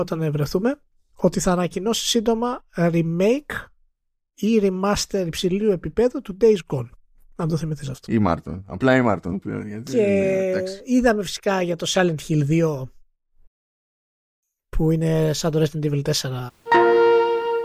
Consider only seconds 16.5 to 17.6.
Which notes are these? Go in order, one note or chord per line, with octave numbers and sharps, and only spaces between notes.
F4 A#4 A#5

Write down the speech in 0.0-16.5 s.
όταν βρεθούμε, ότι θα ανακοινώσει σύντομα remake ή remaster υψηλού επίπεδου του Days Gone. Να το θυμηθείς αυτό. Ή Μάρτον. Απλά η Μάρτον. Γιατί, και είδαμε φυσικά για το Silent Hill 2 που είναι σαν το Resident Evil 4